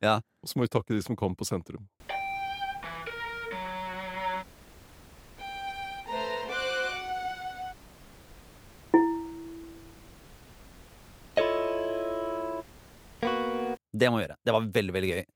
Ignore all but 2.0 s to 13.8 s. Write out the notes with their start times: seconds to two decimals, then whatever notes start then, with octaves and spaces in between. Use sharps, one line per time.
2.11 G5
2.84 E3
3.07 A#4
3.52 F#3
5.40 G5
6.07 A3 B4 C5 A#5
6.48 F#4 C5 D6 F#6
6.92 F#5
8.94 E4
11.37 E4 F4 A4 C#5 D#5
13.23 A#3 B3 F#4